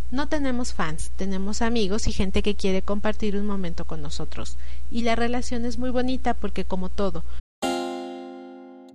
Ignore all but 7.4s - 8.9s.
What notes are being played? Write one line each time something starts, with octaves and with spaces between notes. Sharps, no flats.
G#3 C4 F4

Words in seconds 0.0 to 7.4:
no tenemos fans, tenemos amigos y gente que quiere compartir un momento con nosotros. Y la relación es muy bonita porque como todo,